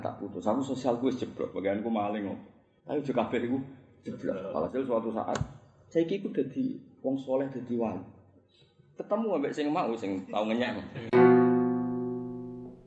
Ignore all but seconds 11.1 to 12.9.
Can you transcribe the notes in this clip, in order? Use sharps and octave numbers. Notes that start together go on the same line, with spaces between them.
B2 F3 B3 F#4